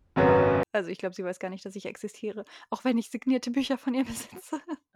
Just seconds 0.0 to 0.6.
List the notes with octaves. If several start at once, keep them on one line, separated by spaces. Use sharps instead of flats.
G#1 F#2 C#3 F#3 B3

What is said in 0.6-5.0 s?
Also ich glaube, sie weiß gar nicht, dass ich existiere, auch wenn ich signierte Bücher von ihr besitze.